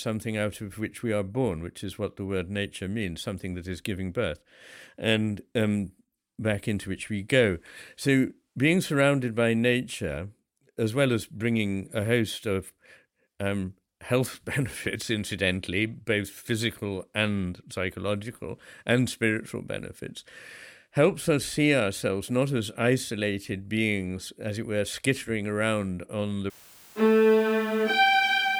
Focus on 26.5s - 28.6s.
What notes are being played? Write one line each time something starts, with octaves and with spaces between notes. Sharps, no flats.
A3
G5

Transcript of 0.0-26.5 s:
something out of which we are born, which is what the word nature means, something that is giving birth, and um, back into which we go. So, being surrounded by nature as well as bringing a host of um, health benefits, incidentally, both physical and psychological and spiritual benefits, helps us see ourselves not as isolated beings, as it were, skittering around on the